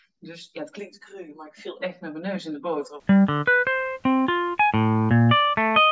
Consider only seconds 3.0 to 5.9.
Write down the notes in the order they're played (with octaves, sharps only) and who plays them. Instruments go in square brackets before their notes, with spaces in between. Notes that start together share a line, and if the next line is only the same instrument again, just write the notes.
[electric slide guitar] G3
D3
B4
C5
C4
F4
G#5
A2
A#2
D5
A3
D#5